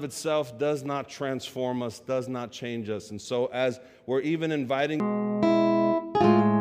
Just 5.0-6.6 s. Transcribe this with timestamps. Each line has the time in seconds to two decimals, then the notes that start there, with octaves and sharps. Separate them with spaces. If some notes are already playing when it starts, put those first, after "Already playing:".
Already playing: B2 G#3
5.43 E4
6.15 G#4
6.21 A2 G#3 F4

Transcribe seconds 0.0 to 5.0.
itself does not transform us, does not change us. And so, as we're even inviting